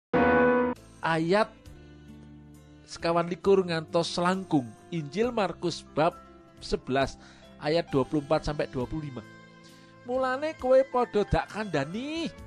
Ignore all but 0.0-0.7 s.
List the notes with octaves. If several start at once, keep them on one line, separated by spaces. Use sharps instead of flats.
E2 D#3 A#3 B3 C#4 B4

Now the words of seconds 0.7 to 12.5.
ayat sekawan likur ngantos selangkung Injil Markus bab 11 ayat 24 sampai 25 mulane kowe podo dak kandani